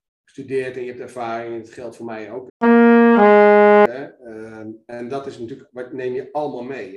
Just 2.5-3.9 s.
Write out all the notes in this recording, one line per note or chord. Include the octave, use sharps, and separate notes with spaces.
A#3
G#3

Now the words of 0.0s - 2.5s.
gestudeerd en je hebt ervaring, het geldt voor mij ook.